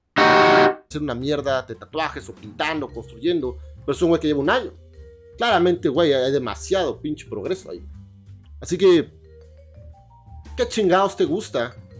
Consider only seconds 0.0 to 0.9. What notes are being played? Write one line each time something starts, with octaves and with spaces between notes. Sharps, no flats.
D#4 F#4 G4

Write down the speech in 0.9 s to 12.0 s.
haciendo una mierda de tatuajes o pintando, construyendo, pero es un güey que lleva un año. Claramente, güey, hay demasiado pinche progreso ahí. Así que, ¿qué chingados te gusta?